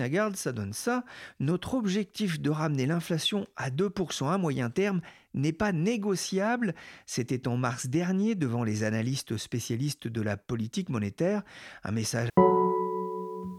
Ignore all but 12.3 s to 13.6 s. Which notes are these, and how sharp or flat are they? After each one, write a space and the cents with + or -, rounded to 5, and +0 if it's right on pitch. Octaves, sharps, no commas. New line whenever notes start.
F#3 -10 A4 -15 B5 +0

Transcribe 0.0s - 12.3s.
Lagarde, ça donne ça. Notre objectif de ramener l'inflation à 2% à moyen terme n'est pas négociable. C'était en mars dernier devant les analystes spécialistes de la politique monétaire. Un message